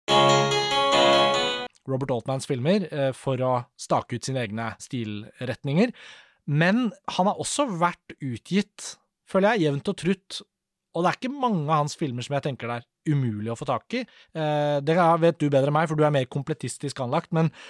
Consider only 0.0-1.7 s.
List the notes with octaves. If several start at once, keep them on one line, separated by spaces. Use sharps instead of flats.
C#2 C#3 G#3 C#4
A#4
G#4
C#4
C#2 C#3 G#3 B3
C#4
B3